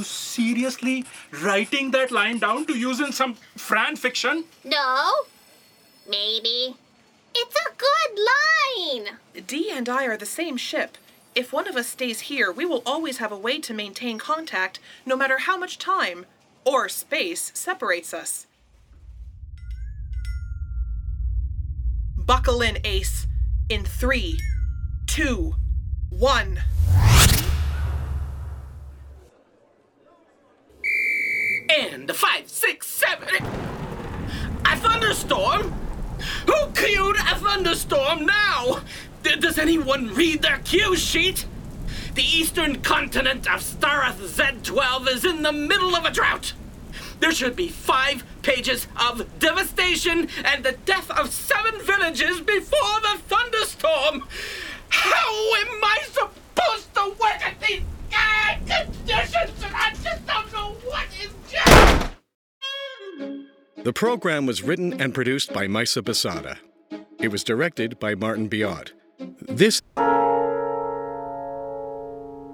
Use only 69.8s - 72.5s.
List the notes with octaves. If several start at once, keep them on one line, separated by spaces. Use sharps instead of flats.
C#3 A4 A#4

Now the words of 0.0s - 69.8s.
seriously writing that line down to use in some Fran fiction? No? Maybe. It's a good line! Dee and I are the same ship. If one of us stays here, we will always have a way to maintain contact, no matter how much time or space separates us. Buckle in, Ace. In three, two, one. And five, six, seven. A thunderstorm? Who cued a thunderstorm now? D- does anyone read their cue sheet? The eastern continent of Starath Z12 is in the middle of a drought. There should be five pages of devastation and the death of seven villages before the thunderstorm. How am I supposed to work at these conditions? I just don't know what is just. The program was written and produced by Misa Basada. It was directed by Martin Biot. This